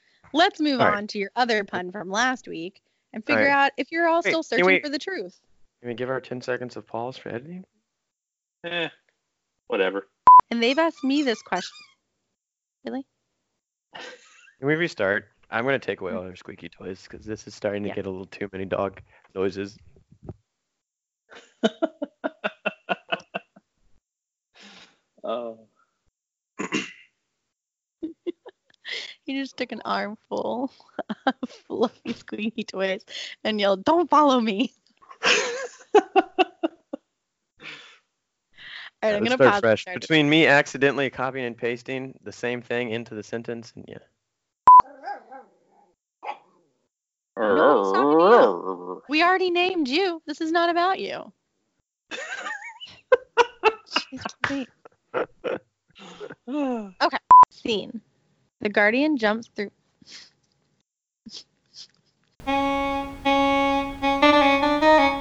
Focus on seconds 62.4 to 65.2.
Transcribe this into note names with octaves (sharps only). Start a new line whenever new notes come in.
C#4
C#4
C#4
D4
D4
C#4
D4
D#4
C#4